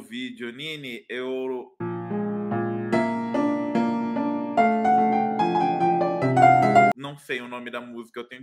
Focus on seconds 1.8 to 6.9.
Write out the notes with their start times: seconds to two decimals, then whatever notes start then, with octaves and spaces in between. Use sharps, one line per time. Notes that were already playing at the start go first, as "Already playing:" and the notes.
Already playing: A#2 F3
2.10 G#3
2.51 A#2
2.93 A#3 E5
3.34 D4
3.75 A#3
4.16 D4
4.57 A3 F5
4.85 F#5
4.98 A3
5.12 G5
5.39 F3 G#5
5.55 G#5
5.60 G5
5.80 F3 G5
6.01 D5
6.22 C3 E5
6.37 F#5
6.42 F5
6.62 G#3 E5
6.75 F5